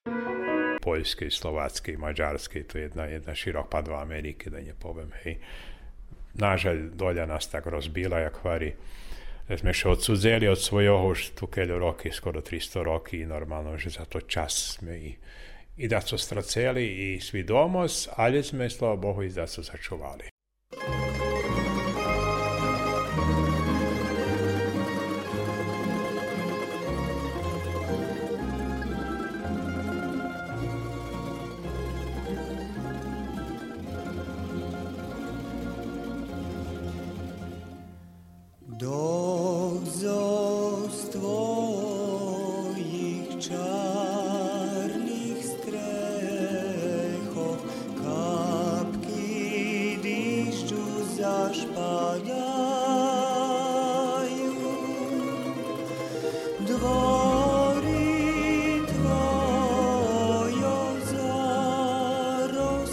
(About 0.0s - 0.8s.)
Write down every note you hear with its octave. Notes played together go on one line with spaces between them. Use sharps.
A#3 B4
F#4
B4 C#5
D#4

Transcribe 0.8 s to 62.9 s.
Poljskej, Slovackej, Mađarskej, to je jedna, jedna širok pa do Amerike, da ne poviem, hej. Nažalj, dolja nas tak rozbila, jak vari sme še odsudzeli od svojho už tu keľo roky, skoro 300 roky, normalno, že za to čas sme i, i da so straceli i svidomos, ali sme, slava Bohu, i da so začuvali.